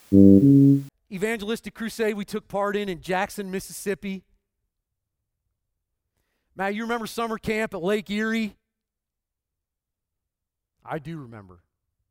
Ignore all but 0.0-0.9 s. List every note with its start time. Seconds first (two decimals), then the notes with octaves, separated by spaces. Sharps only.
0.12 G2
0.42 C#3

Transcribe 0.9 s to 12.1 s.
evangelistic crusade we took part in in Jackson, Mississippi? Matt, you remember summer camp at Lake Erie? I do remember.